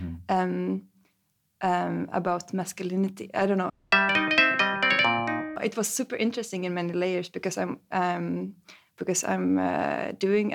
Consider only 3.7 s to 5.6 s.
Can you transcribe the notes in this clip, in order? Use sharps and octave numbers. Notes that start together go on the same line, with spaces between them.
G3 E5
D5
D#4 D#5
D#5
C4 E5
G3 D#5
C4 D5
C#5
D5
A#2
D#4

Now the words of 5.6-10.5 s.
It was super interesting in many layers because I'm um, because I'm uh, doing.